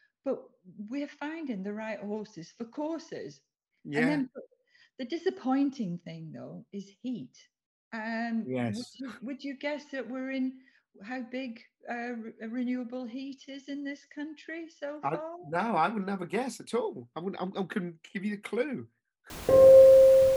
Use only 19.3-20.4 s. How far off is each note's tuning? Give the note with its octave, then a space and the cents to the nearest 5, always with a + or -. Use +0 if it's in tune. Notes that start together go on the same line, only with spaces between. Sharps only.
C5 +25